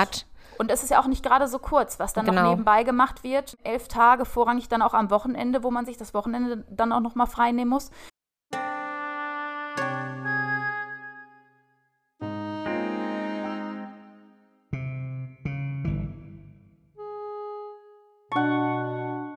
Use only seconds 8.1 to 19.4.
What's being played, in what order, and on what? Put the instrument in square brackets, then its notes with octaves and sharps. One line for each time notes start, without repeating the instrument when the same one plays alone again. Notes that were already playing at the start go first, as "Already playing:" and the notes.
[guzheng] C4 [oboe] D4
[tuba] C3 [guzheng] C#5 G5
[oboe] G#4 [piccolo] G#6
[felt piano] G#2 [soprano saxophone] D#4
[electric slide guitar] G#3 C4 [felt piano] A#3 C#4 F4
[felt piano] G5 E6
[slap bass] C3
C#3
G1 E3
[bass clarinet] G#4
[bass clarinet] B2 [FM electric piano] D4 A5 [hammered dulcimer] F#5 C#6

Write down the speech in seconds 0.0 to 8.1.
hat. Und es ist ja auch nicht gerade so kurz, was dann genau. noch nebenbei gemacht wird. Elf Tage, vorrangig dann auch am Wochenende, wo man sich das Wochenende dann auch nochmal frei nehmen muss.